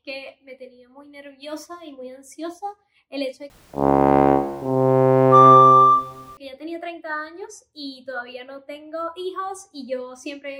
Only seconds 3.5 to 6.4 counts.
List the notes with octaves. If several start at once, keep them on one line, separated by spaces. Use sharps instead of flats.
C#2
C3
D6